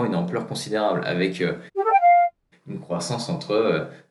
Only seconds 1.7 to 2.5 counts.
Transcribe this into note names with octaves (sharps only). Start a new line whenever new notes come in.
G4
A4
G5
F5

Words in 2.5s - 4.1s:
une croissance entre